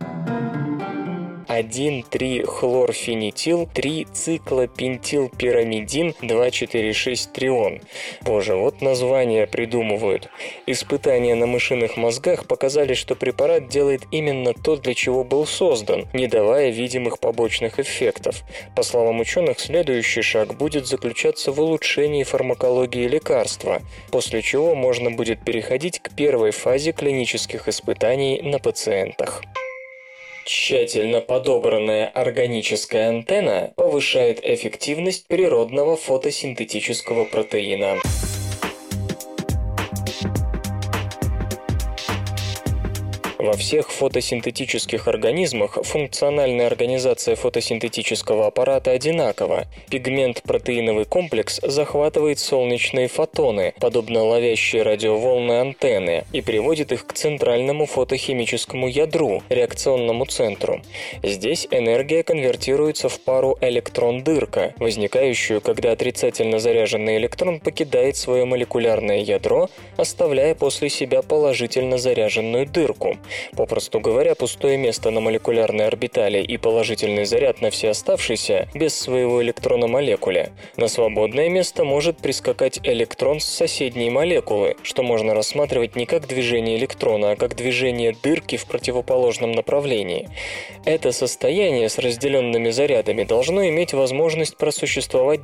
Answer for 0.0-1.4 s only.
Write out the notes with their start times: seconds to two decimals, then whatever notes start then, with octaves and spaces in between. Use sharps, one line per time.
0.01 E2
0.27 C#3 E3 A#3
0.54 D3
0.79 G3 D4 G4
1.06 F3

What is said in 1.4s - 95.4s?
1,3-хлорфенитил 3-циклопентилпирамидин 246 трион. Боже, вот название придумывают. Испытания на мышиных мозгах показали, что препарат делает именно то, для чего был создан, не давая видимых побочных эффектов. По словам ученых, следующий шаг будет заключаться в улучшении фармакологии лекарства, после чего можно будет переходить к первой фазе клинических испытаний на пациентах. Тщательно подобранная органическая антенна повышает эффективность природного фотосинтетического протеина. Во всех фотосинтетических организмах функциональная организация фотосинтетического аппарата одинакова. Пигмент-протеиновый комплекс захватывает солнечные фотоны, подобно ловящей радиоволны антенны, и приводит их к центральному фотохимическому ядру, реакционному центру. Здесь энергия конвертируется в пару электрон-дырка, возникающую, когда отрицательно заряженный электрон покидает свое молекулярное ядро, оставляя после себя положительно заряженную дырку. Попросту говоря, пустое место на молекулярной орбитали и положительный заряд на все оставшиеся без своего электрона молекуле. На свободное место может прискакать электрон с соседней молекулы, что можно рассматривать не как движение электрона, а как движение дырки в противоположном направлении. Это состояние с разделенными зарядами должно иметь возможность просуществовать